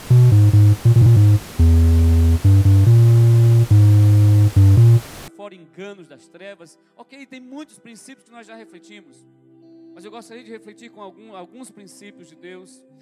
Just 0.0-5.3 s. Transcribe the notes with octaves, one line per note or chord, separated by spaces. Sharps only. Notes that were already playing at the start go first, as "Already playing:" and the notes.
B2
G#2
G#2
A#2
A#2
G#2
A#2
G#2
E2
G2
G2
A#2
G#2
G2
A#2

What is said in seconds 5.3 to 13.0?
fora enganos das trevas. Ok, tem muitos princípios que nós já refletimos. Mas eu gostaria de refletir com algum, alguns princípios de Deus,